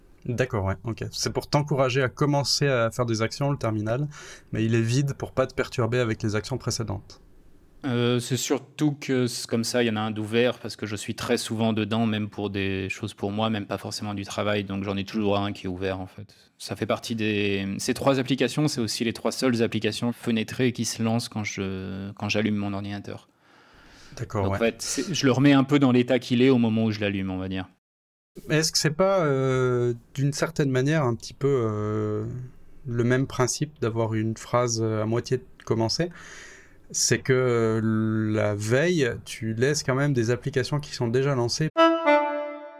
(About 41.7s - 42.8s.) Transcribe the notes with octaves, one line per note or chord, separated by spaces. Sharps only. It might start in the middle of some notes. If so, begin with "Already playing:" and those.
E4
D4